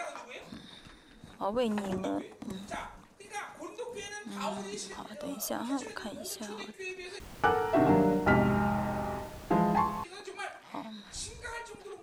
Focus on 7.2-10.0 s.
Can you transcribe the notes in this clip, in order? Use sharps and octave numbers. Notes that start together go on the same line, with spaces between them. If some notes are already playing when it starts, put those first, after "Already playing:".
A4 A#4 F#5 G#5 D6 F#6
C3 D#3 D4 D#4 F#4 E5
F#3 G3 A#3 D4
B1 F2 G#2 C3 F6 B6
E3 F3 G#3 E4
G#5 A5 C6 C#6